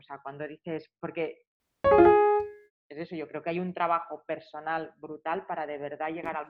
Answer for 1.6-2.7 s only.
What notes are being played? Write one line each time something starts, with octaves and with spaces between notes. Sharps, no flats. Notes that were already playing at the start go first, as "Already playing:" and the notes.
C#5
G#4
F4
G#4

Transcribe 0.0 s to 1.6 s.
O sea, cuando dices, porque